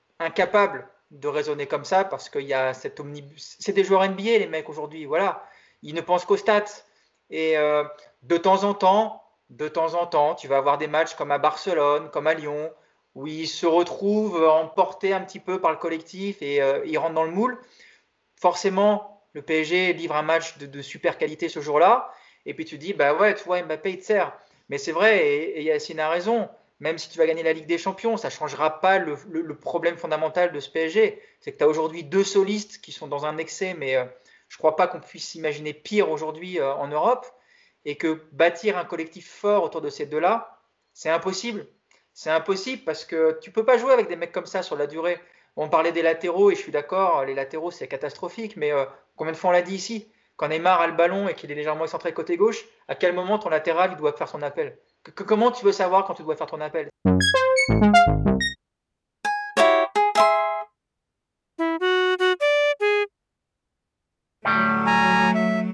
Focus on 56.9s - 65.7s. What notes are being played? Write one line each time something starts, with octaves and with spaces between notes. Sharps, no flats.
F#2
G#6
C5
C#7
A1
G#3
F5
G#1
C2
A#6
G#5
E4 F#4 G4 C#5
G#4
G#4 E5 C6
E4
F#4
F#4
D5
G#4
D2 A2 F#3 G3 A3
G#5 A#5
E5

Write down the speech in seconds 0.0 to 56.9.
incapables de raisonner comme ça parce qu'il y a cette omnibus. C'est des joueurs NBA, les mecs, aujourd'hui. Voilà. Ils ne pensent qu'aux stats. Et euh, de temps en temps, de temps en temps, tu vas avoir des matchs comme à Barcelone, comme à Lyon, où ils se retrouvent emportés un petit peu par le collectif et euh, ils rentrent dans le moule forcément, le PSG livre un match de, super qualité ce jour-là. Et puis tu dis, bah ouais, tu vois, Mbappé, il te sert. Mais c'est vrai, et, Yacine a raison. Même si tu vas gagner la Ligue des Champions, ça ne changera pas le, problème fondamental de ce PSG. C'est que tu as aujourd'hui deux solistes qui sont dans un excès, mais euh, je ne crois pas qu'on puisse imaginer pire aujourd'hui euh, en Europe. Et que bâtir un collectif fort autour de ces deux-là, c'est impossible. C'est impossible parce que tu peux pas jouer avec des mecs comme ça sur la durée. On parlait des latéraux et je suis d'accord, les latéraux c'est catastrophique, mais euh, combien de fois on l'a dit ici? Quand Neymar a le ballon et qu'il est légèrement excentré côté gauche, à quel moment ton latéral doit faire son appel? Comment tu veux savoir quand tu dois faire ton appel?